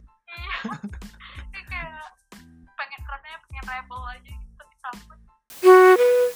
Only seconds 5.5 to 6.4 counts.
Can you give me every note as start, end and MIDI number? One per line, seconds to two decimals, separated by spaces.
5.64 5.97 66
5.98 6.24 71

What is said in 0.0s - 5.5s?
iya kayak pengen rasanya pengen rebel aja gitu tapi takut